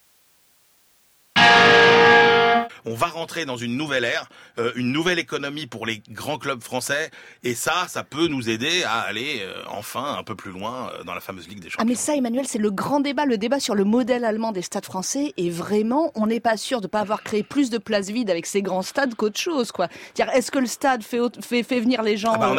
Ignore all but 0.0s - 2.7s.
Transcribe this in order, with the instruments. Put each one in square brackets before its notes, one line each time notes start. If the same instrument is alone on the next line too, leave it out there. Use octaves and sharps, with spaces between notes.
[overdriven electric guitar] A#3 G#4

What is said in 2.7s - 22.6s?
on va rentrer dans une nouvelle ère, euh, une nouvelle économie pour les grands clubs français. Et ça, ça peut nous aider à aller euh, enfin un peu plus loin euh, dans la fameuse Ligue des Ah Champions. mais ça Emmanuel, c'est le grand débat, le débat sur le modèle allemand des stades français et vraiment on n'est pas sûr de pas avoir créé plus de places vides avec ces grands stades qu'autre chose quoi. Est-ce que le stade fait, au- fait fait venir les gens Ah bah, en au